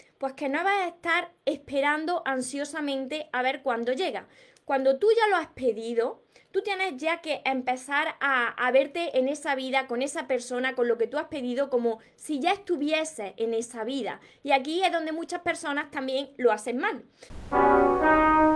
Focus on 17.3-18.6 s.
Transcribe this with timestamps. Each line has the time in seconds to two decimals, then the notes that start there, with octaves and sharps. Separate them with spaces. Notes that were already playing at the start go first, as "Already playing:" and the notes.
17.53 G3 B3 C#4 F#4
18.01 D#4